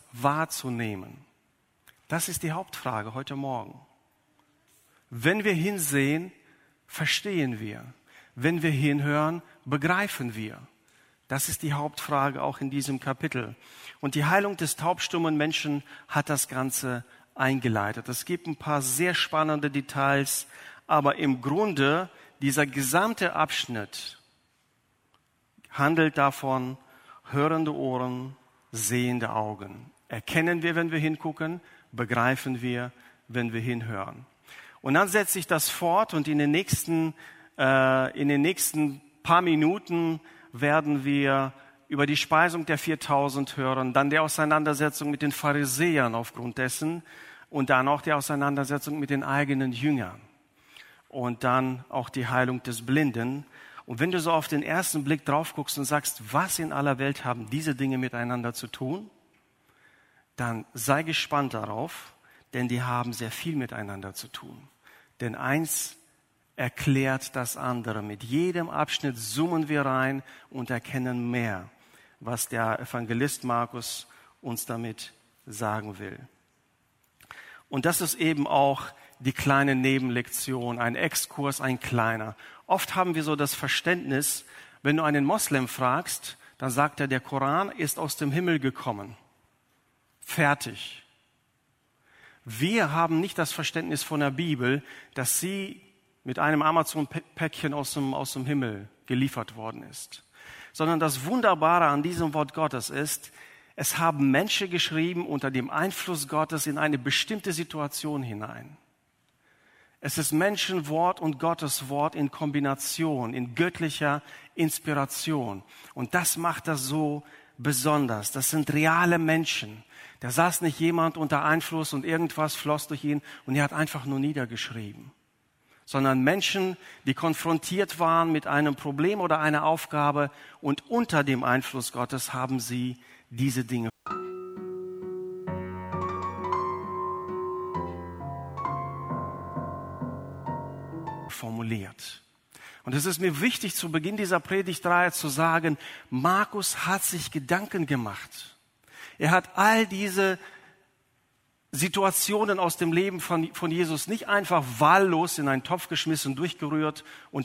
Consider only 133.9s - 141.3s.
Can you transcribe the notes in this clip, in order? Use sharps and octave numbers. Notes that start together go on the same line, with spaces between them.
D#6
F#3 E6
F#3
F#3
F#2
F#2 D6
C#6
D6
C#6
F#3
B5
C6
F#3
F#3
F2 B5
C#3
C#6
C#3 C6
F#1
F#1
F#1
F#1 A#5
E3
A5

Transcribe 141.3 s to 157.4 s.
formuliert. Und es ist mir wichtig, zu Beginn dieser Predigtreihe zu sagen, Markus hat sich Gedanken gemacht. Er hat all diese Situationen aus dem Leben von, von Jesus nicht einfach wahllos in einen Topf geschmissen, durchgerührt und